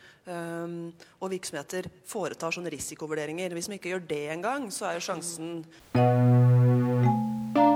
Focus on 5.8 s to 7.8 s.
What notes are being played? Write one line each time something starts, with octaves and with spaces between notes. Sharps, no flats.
B2 B4 D#5 F#5
C3 A3 G#5
D4 D5 F5 A#5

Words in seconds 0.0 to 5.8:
um, og virksomheter foretar sånne risikovurderinger. Hvis man ikke gjør det engang, så er jo sjansen